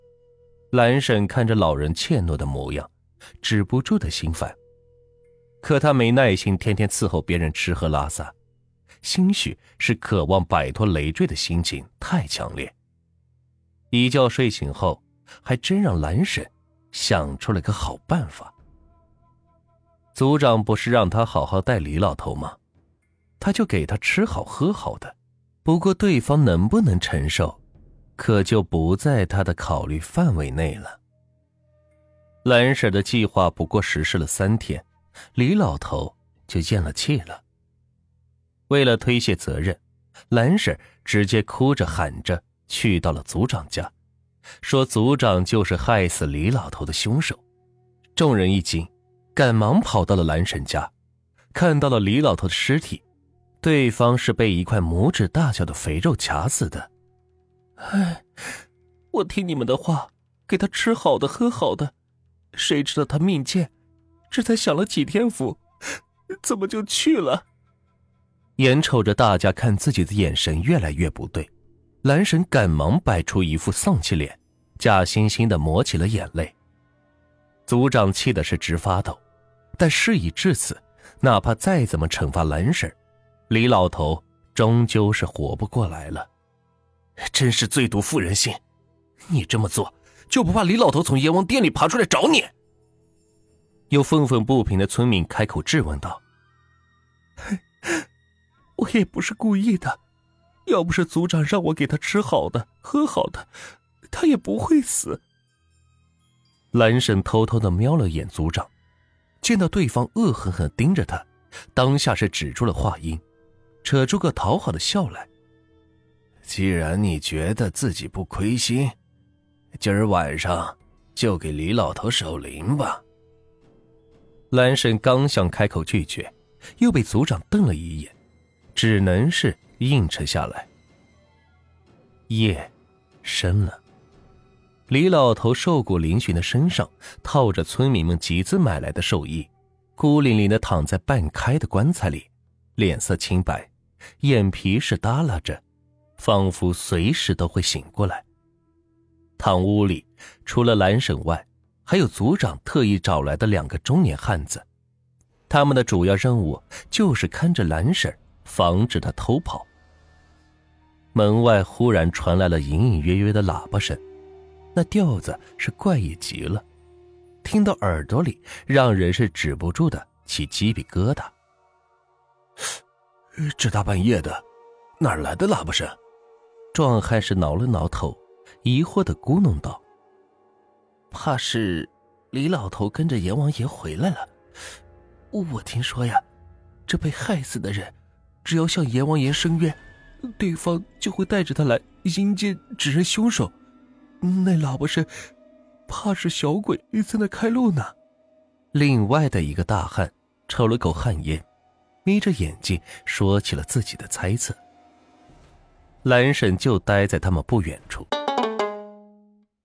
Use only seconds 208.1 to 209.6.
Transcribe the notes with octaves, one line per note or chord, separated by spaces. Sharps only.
D4
C#4
B3
A3
G#3